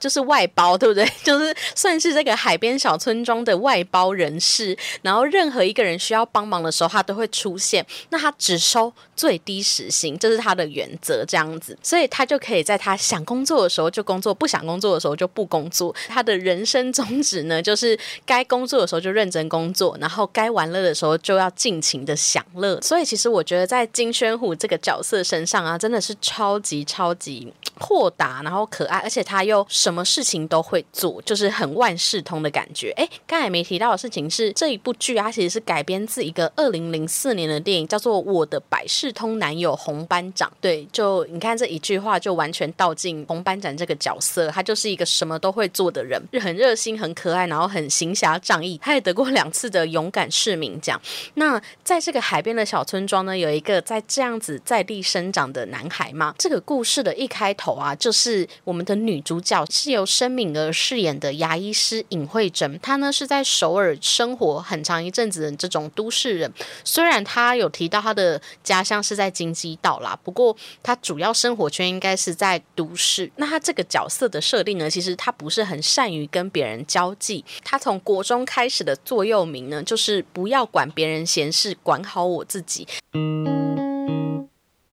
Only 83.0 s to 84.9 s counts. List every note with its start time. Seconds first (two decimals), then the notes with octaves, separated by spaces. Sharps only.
83.15 D#3
83.46 C#4
83.77 C#4
84.08 D#3